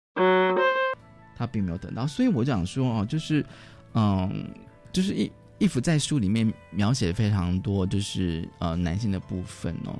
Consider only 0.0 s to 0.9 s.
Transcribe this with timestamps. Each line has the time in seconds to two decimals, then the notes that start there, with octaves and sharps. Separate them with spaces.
0.16 F#3
0.58 C5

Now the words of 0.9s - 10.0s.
他并没有等到，所以我想说哦，就是嗯，就是一一幅在书里面描写非常多，就是呃男性的部分哦。